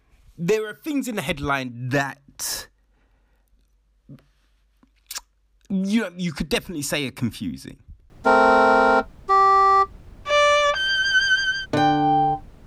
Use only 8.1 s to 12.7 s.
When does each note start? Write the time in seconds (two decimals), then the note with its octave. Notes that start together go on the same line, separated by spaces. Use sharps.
8.25 A3 C4 A#4
9.29 G4
10.28 D5
10.77 G6
11.73 D3 G5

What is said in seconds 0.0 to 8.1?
there are things in the headline that you you could definitely say are confusing